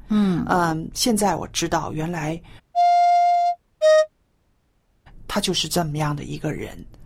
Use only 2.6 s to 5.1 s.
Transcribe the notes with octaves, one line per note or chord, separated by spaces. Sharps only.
F5
D#5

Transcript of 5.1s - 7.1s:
他就是这么样的一个人。